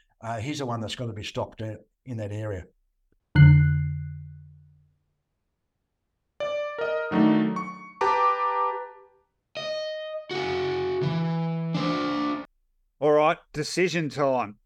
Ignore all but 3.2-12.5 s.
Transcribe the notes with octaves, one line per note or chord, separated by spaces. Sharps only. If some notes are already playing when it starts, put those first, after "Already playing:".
F2 D3 F#6 C7
D5
A#4 D#5
D#3 F#3 A3 D4 D#4
C#6
G4 B4 A5 A#5 D6
D#5
F#4 G#4
E3
D4 C5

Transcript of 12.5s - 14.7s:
All right, decision time.